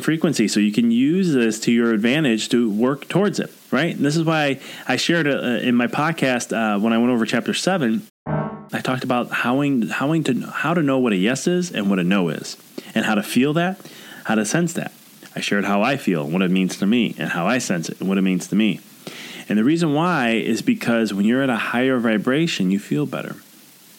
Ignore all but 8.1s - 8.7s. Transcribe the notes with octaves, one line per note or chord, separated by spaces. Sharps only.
E1 D#2 D#3 A3